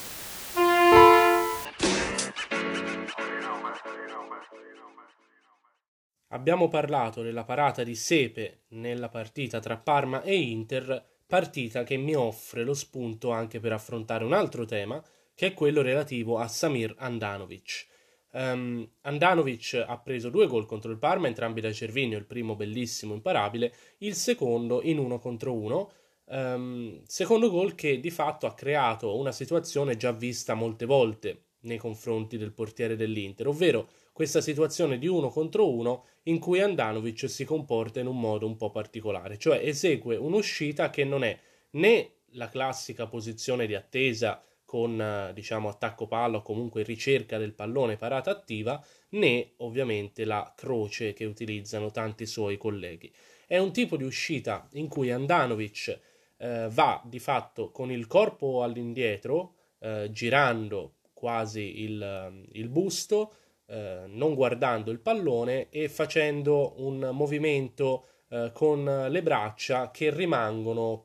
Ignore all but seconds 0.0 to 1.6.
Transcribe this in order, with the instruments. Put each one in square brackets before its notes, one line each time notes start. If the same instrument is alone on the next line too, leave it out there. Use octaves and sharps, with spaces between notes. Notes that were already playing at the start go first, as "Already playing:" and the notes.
[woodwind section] F4
[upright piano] A4 B5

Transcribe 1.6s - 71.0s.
Abbiamo parlato della parata di Sepe nella partita tra Parma e Inter, partita che mi offre lo spunto anche per affrontare un altro tema, che è quello relativo a Samir Andanovic. Um, Andanovic ha preso due gol contro il Parma, entrambi da Cervinio, il primo bellissimo, imparabile, il secondo in uno contro uno. Um, secondo gol che di fatto ha creato una situazione già vista molte volte nei confronti del portiere dell'Inter, ovvero questa situazione di uno contro uno in cui Andanovic si comporta in un modo un po' particolare, cioè esegue un'uscita che non è né la classica posizione di attesa con diciamo attacco palla o comunque ricerca del pallone parata attiva, né ovviamente la croce che utilizzano tanti suoi colleghi. È un tipo di uscita in cui Andanovic eh, va di fatto con il corpo all'indietro, eh, girando quasi il, il busto, eh, non guardando il pallone e facendo un movimento eh, con le braccia che rimangono